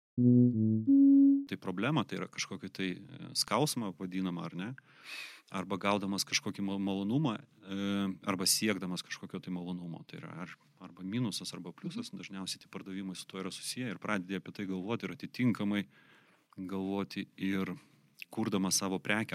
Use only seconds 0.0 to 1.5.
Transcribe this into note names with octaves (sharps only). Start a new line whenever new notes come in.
B2
A2
C#4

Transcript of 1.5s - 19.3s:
tai problemą, tai yra kažkokį tai e, skausmą vadinamą ar ne, arba gaudamas kažkokį malonumą, e, arba siekdamas kažkokio tai malonumo, tai yra ar, arba minusas, arba pliusas, mhm. dažniausiai tie pardavimai su to yra susiję ir pradedi apie tai galvoti ir atitinkamai galvoti ir kurdamas savo prekę